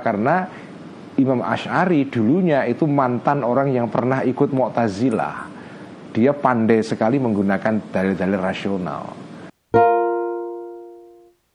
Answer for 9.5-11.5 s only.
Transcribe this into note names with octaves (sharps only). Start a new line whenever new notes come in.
F4 A#4